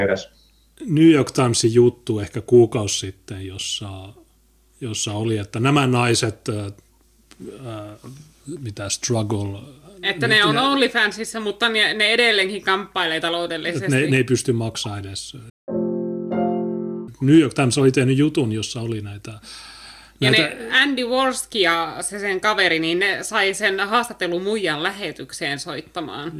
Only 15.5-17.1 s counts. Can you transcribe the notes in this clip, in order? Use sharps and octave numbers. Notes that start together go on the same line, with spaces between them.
C3 F3 A3 C4
C3 F3 A3 C4 F5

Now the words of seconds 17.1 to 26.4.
New York Times oli tehnyt jutun, jossa oli näitä... Ja näitä... ne Andy Worski ja se sen kaveri, niin ne sai sen haastattelun muijan lähetykseen soittamaan.